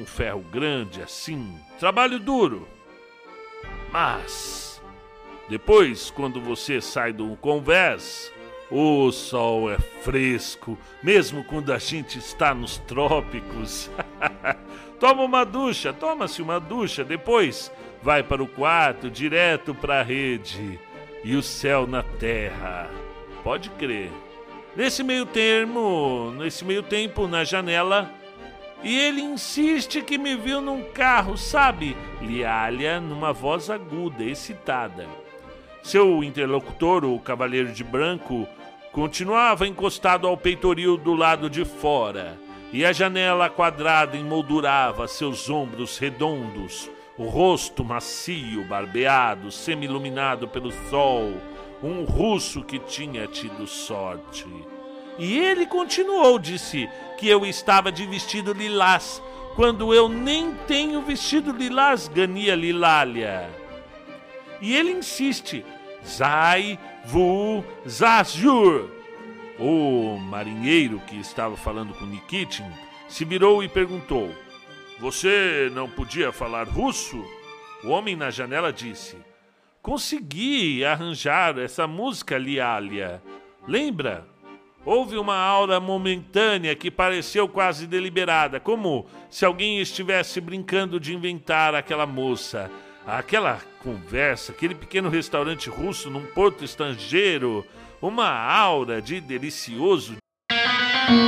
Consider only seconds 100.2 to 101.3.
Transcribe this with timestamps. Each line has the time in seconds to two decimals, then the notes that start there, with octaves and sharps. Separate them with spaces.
100.51 A#3
100.65 B3
100.79 B3
100.94 C4
101.08 A#3 F#4